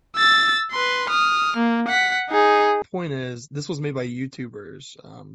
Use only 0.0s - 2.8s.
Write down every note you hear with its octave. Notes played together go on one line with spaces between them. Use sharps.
E6 A6
B4 C6
D#6 F6
A#3
F#5 B6
D#4 G#4